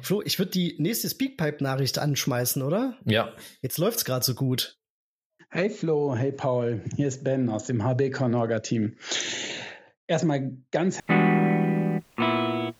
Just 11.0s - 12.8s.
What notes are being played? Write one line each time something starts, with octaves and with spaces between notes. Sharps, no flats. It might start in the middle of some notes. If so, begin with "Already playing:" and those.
E3 G3 G#3 B3 D4 F#4
A#2 B3 E4